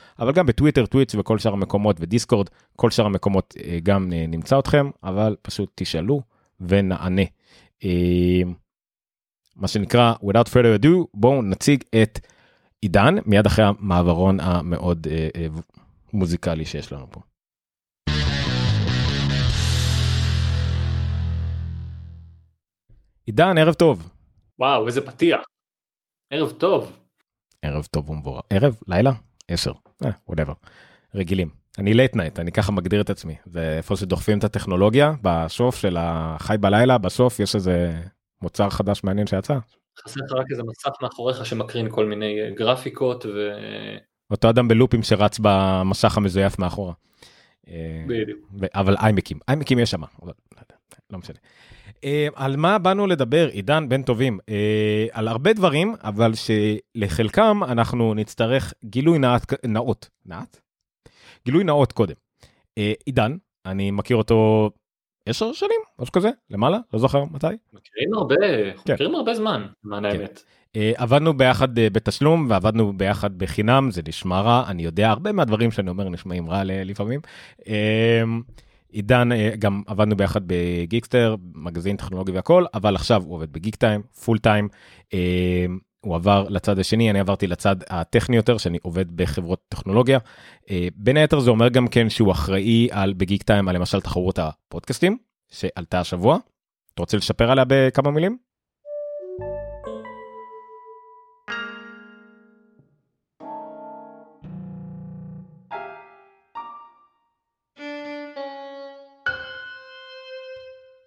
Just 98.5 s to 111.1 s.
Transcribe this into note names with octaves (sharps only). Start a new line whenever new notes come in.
D5
F#4
G#1 D5 A5
A3 A4 C5 C#5
B5
G#3 A#3 A#5
D#3 A3 C#4 A#4
D#3 F#3
G4 E5 F5 G#5 A#5
A#5 D6
D4
C#4
C5 F#6